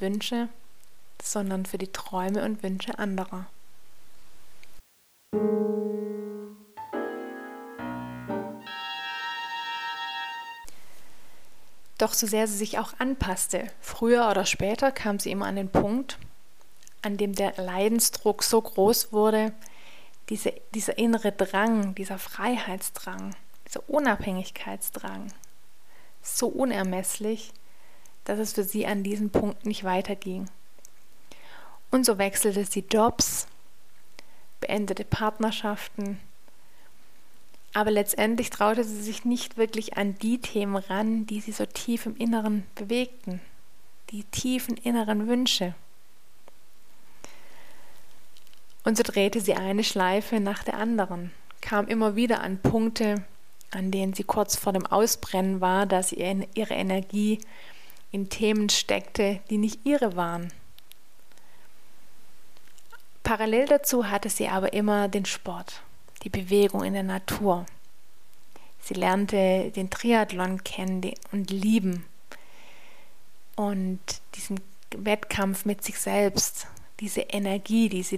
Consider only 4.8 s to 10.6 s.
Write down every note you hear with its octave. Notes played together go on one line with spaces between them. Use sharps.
G#3 A3
A5
A#3 C4 D4 E4 F#4 G#4
B1
G3 A3 D4 G5 A#5
G5 A#5 E6 G#6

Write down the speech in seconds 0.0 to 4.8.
Wünsche, sondern für die Träume und Wünsche anderer.